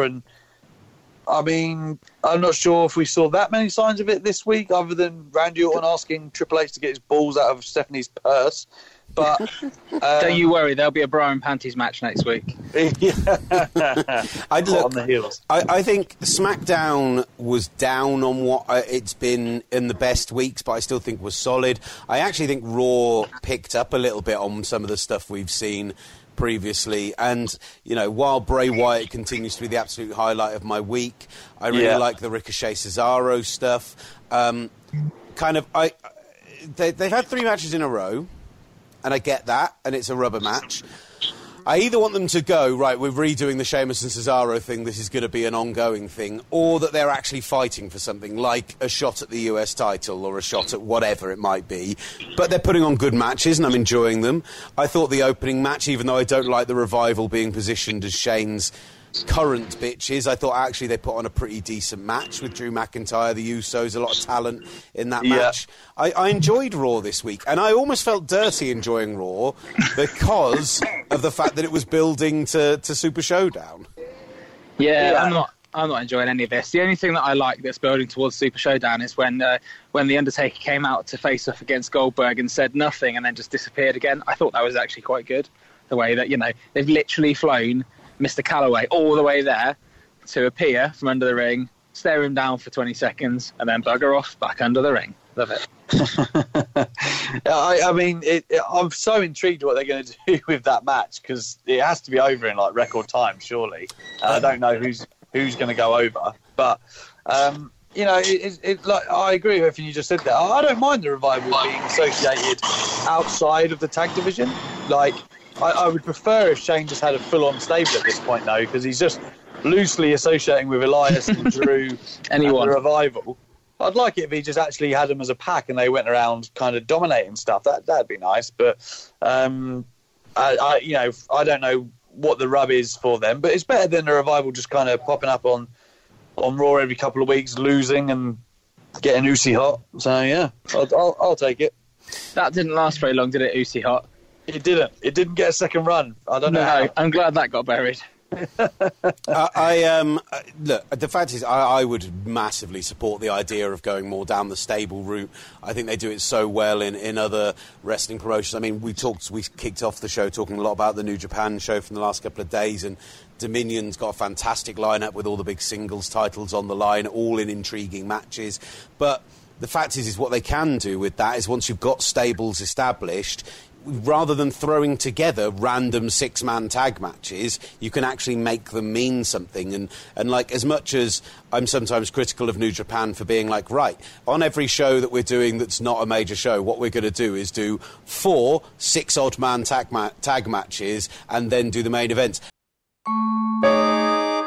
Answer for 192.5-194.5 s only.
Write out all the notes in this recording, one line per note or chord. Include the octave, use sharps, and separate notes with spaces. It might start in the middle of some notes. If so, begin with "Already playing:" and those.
A3 C#6
D#4 G#4 C#5 D6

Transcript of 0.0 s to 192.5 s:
and I mean, I'm not sure if we saw that many signs of it this week, other than Randy Orton asking Triple H to get his balls out of Stephanie's purse. But um, don't you worry, there'll be a bra and panties match next week. I'd look, on the heels. I, I, think SmackDown was down on what uh, it's been in the best weeks, but I still think was solid. I actually think Raw picked up a little bit on some of the stuff we've seen previously. And, you know, while Bray Wyatt continues to be the absolute highlight of my week, I really yeah. like the Ricochet Cesaro stuff. Um, kind of, I, they, they've had three matches in a row, and I get that, and it's a rubber match. I either want them to go, right, we're redoing the Sheamus and Cesaro thing, this is going to be an ongoing thing, or that they're actually fighting for something like a shot at the US title or a shot at whatever it might be. But they're putting on good matches and I'm enjoying them. I thought the opening match, even though I don't like the revival being positioned as Shane's current bitches. I thought actually they put on a pretty decent match with Drew McIntyre, the Usos, a lot of talent in that yeah. match. I, I, enjoyed Raw this week, and I almost felt dirty enjoying Raw because of the fact that it was building to, to Super Showdown. Yeah, yeah, I'm not. I'm not enjoying any of this. The only thing that I like that's building towards Super Showdown is when uh, when the Undertaker came out to face off against Goldberg and said nothing and then just disappeared again. I thought that was actually quite good. The way that you know they've literally flown Mr. Calaway all the way there to appear from under the ring, stare him down for 20 seconds, and then bugger off back under the ring. Love it. I, I, mean, it, it, I'm so intrigued what they're going to do with that match because it has to be over in like record time, surely. Uh, I don't know who's who's going to go over, but um, you know, it, it, like I agree with everything you just said there. I don't mind the revival being associated outside of the tag division. Like I, I would prefer if Shane just had a full-on stable at this point, though, because he's just loosely associating with Elias and Drew Anyone. and the revival. I'd like it if he just actually had them as a pack and they went around kind of dominating stuff. That that'd be nice. But um, I, I, you know, I don't know what the rub is for them, but it's better than the revival just kind of popping up on on Raw every couple of weeks, losing and getting Usi hot. So yeah, I'll, I'll, I'll take it. That didn't last very long, did it, Usi hot? It didn't. It didn't get a second run. I don't know. How. I'm glad that got buried. uh, I um, uh, look. The fact is, I, I, would massively support the idea of going more down the stable route. I think they do it so well in, in other wrestling promotions. I mean, we talked, we kicked off the show talking a lot about the New Japan show from the last couple of days, and Dominion's got a fantastic lineup with all the big singles titles on the line, all in intriguing matches. But the fact is, is what they can do with that is once you've got stables established, rather than throwing together random six man tag matches, you can actually make them mean something. And, and like, as much as I'm sometimes critical of New Japan for being like, right, on every show that we're doing that's not a major show, what we're going to do is do four six odd man tag, ma- tag matches and then do the main events.